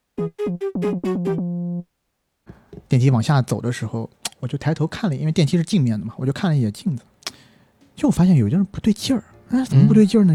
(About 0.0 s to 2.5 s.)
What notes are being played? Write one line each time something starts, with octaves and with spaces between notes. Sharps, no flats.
E3 G#4
G#4
F3
G4
F3
F#3 G#4
F3
F#3 F#4
F3
E3 G4
F3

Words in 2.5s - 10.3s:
电梯往下走的时候，我就抬头看了，因为电梯是镜面的嘛，我就看了一眼镜子，就我发现有点不对劲儿。哎，怎么不对劲儿呢？